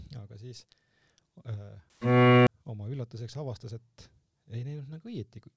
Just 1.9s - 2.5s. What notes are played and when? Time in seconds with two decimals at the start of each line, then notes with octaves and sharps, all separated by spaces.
2.05 B2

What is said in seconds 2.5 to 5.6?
oma üllatuseks avastas, et ei näinud nagu õieti,